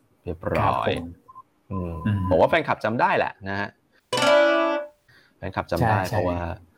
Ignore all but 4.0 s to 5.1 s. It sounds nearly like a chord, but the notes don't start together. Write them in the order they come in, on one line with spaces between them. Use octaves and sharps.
B4 D4 C#4 E4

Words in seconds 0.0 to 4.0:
เรียบร้อยผมว่าแฟนคลับจำได้แหละนะฮะ